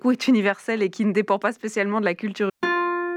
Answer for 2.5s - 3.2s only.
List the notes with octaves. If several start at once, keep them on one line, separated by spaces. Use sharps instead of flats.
F4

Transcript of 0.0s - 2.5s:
coup est universelle et qui ne dépend pas spécialement de la culture